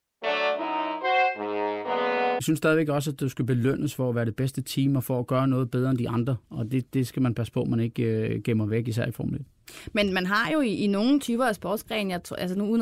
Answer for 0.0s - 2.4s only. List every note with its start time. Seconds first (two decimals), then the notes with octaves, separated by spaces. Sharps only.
0.23 F#3 A3 D4
0.57 F#2 D#4 E4
1.01 F#4 C5
1.36 G#2
1.85 F#2 D3 G#3 A#3 B3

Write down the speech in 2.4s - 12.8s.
jeg synes stadigvæk også, at du skal belønnes for at være det bedste team og for at gøre noget bedre end de andre. Og det, det skal man passe på, at man ikke øh, gemmer væk, især i Formel 1. Men man har jo i, i nogle typer af sportsgren, jeg tror, altså nu uden